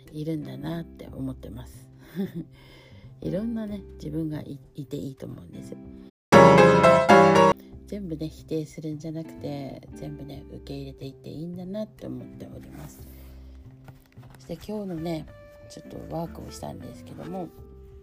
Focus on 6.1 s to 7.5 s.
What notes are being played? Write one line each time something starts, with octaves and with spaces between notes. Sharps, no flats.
F2 C#3 E3 G3 A#4 C#5
G#4 C5
C5 E5
G2 E3 G3 C#5 F5
A#4 C#5